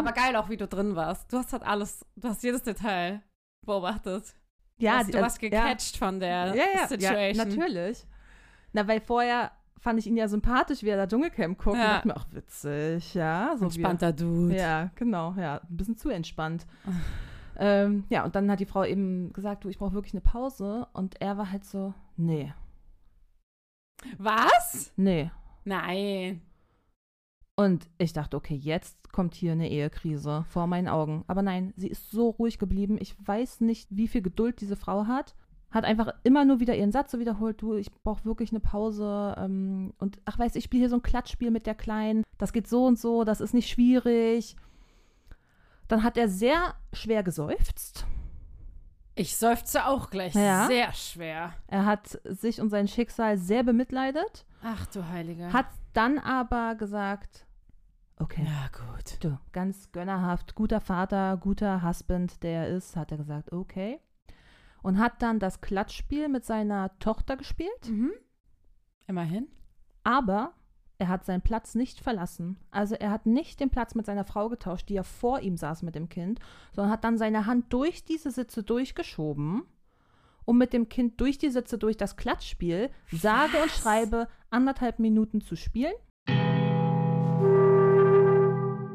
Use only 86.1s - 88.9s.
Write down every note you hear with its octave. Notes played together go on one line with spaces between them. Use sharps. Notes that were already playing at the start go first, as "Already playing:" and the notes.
C3 E3 G#3
G4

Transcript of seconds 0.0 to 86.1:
Aber geil auch, wie du drin warst. Du hast halt alles, du hast jedes Detail beobachtet. ja, die- du also- warst gecatcht von der ja, ja, Situation. Ja, natürlich. Na, weil vorher fand ich ihn ja sympathisch, wie er da Dschungelcamp guckt. Ja. Und dachte mir, ach, witzig, ja. So er- Entspannter Dude. Ja, genau, ja. Ein bisschen zu entspannt. ähm, ja, und dann hat die Frau eben gesagt, du, ich brauche wirklich eine Pause. Und er war halt so, nee, Was? nee. Nein. Und ich dachte, okay, jetzt kommt hier eine Ehekrise vor meinen Augen. Aber nein, sie ist so ruhig geblieben. Ich weiß nicht, wie viel Geduld diese Frau hat. Hat einfach immer nur wieder ihren Satz so wiederholt, du, ich brauche wirklich eine Pause. Ähm, und ach, weißt du, ich spiele hier so ein Klatschspiel mit der Kleinen. Das geht so und so, das ist nicht schwierig. Dann hat er sehr schwer geseufzt. Ich seufze auch gleich Ja. sehr schwer. Er hat sich und sein Schicksal sehr bemitleidet, Ach du Heilige. hat dann aber gesagt, okay, Na gut. du, ganz gönnerhaft, guter Vater, guter Husband, der er ist, hat er gesagt, okay. Und hat dann das Klatschspiel mit seiner Tochter gespielt, Mhm. Immerhin. aber er hat seinen Platz nicht verlassen. Also er hat nicht den Platz mit seiner Frau getauscht, die ja vor ihm saß mit dem Kind, sondern hat dann seine Hand durch diese Sitze durchgeschoben, um mit dem Kind durch die Sitze durch das Klatschspiel, sage und Was? schreibe, anderthalb Minuten zu spielen.